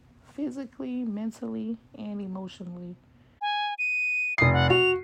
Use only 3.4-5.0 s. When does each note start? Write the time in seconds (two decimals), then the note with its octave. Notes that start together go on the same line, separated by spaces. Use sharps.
3.41 G#5
3.79 D#7
4.38 F1 D#6 C7
4.53 F#5
4.70 F#4 F7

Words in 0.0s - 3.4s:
physically, mentally, and emotionally.